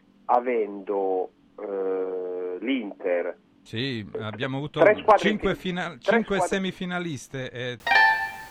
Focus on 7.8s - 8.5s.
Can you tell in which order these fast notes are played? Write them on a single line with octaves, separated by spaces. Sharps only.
A#5 G5 A5